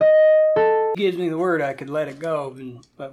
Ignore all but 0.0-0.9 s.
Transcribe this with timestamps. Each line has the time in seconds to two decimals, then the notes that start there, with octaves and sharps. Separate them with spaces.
0.01 D#5
0.56 A4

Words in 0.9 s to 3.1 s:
gives me the word, I could let it go. And, but